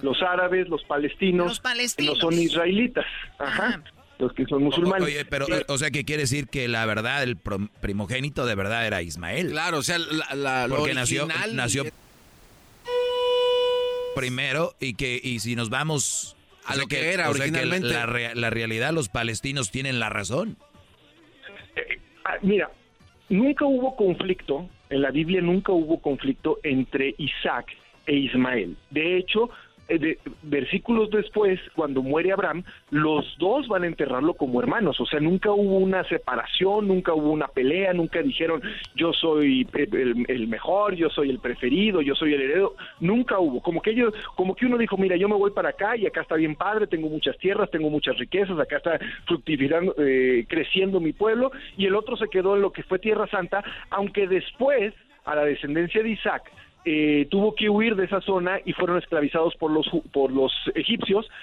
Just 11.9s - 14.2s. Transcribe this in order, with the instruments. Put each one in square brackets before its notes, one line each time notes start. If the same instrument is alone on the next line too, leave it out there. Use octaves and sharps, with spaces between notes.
[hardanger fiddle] B4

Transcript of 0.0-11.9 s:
los árabes, los palestinos, los palestinos. no son israelitas. Ajá. Ajá. Los que son musulmanes. Oye, pero, o sea, que quiere decir que la verdad, el primogénito de verdad era Ismael. Claro, o sea, la, la Porque nació, nació es...